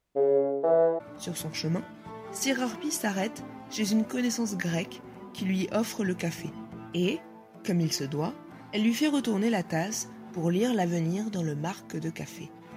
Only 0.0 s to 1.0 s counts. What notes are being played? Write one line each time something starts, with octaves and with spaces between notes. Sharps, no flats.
C#3
E3